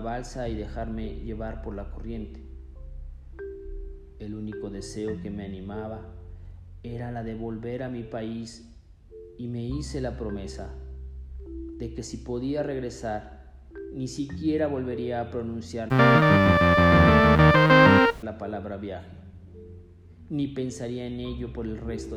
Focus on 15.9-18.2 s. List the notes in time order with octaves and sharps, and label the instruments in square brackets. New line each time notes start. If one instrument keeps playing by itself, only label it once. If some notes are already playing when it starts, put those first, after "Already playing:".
Already playing: [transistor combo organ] C3
A#3 D5
D#3
D5
G2
F2
F2
F2
D#2
A3
D#2
D#3 D5
D#3 C5
C4 C5
G2 A#4